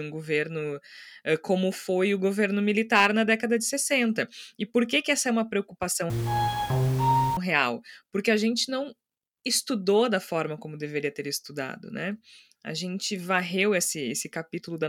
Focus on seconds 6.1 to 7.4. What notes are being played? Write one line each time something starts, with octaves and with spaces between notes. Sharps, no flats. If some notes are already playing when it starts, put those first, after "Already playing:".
Already playing: A#2
G#5
C3
A#5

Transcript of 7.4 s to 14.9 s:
real? Porque a gente não estudou da forma como deveria ter estudado, né? A gente varreu esse, esse capítulo da